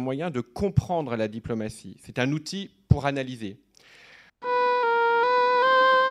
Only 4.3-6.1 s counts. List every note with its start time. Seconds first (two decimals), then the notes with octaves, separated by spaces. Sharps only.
4.46 B4
4.84 A#4
5.23 B4
5.63 C5